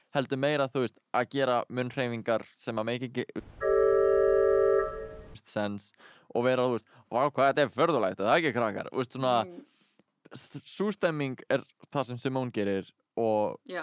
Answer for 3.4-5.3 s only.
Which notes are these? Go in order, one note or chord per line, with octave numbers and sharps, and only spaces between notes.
G4 A4 C#5 D#5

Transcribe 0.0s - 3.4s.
heldur meira, veist, að gera munnhreyfingar sem að make ekki,